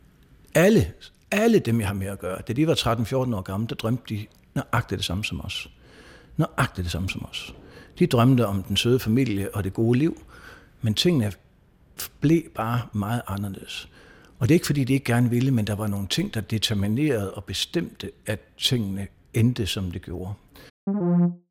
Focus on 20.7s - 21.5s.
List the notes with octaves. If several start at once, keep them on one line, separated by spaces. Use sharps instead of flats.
G3
G#3
F3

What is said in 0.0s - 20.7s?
alle, alle dem, jeg har med at gøre, da de var 13-14 år gamle, der drømte de nøjagtigt det samme som os. Nøjagtigt det samme som os. De drømte om den søde familie og det gode liv, men tingene blev bare meget anderledes. Og det er ikke fordi, de ikke gerne ville, men der var nogle ting, der determinerede og bestemte, at tingene endte, som det gjorde.